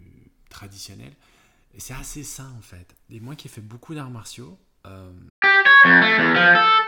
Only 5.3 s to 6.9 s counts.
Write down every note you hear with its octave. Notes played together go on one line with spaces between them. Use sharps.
G4
C#5
F2
A3
E2
F3
A4